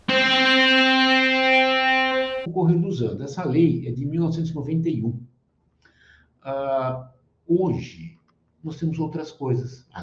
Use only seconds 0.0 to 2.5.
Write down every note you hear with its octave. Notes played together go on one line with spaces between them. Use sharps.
C4 C5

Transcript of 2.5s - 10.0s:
o correr dos anos. Essa lei é de 1991. Uh, ah, hoje, nós temos outras coisas. A